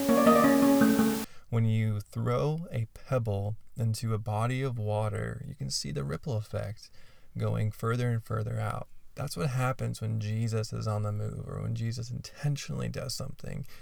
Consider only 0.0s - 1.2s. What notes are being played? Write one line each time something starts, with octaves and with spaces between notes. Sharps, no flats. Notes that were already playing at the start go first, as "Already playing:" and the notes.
Already playing: C#4
A#3 C#5
D5
A#3 D#5
D5
C#4
C#4
A3
A3